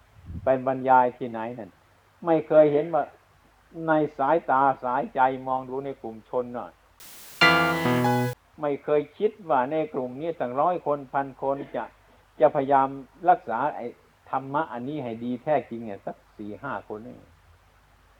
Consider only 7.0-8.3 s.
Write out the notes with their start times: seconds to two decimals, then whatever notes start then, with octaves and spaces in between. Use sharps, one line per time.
7.41 F2 E3 F5 D6 F6 B6
7.85 B2
8.04 B4 G#5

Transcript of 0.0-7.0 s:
ไปบรรยายที่ไหนนั่นไม่เคยเห็นว่าในสายตาสายใจมองดูในกลุ่มชนหน่อย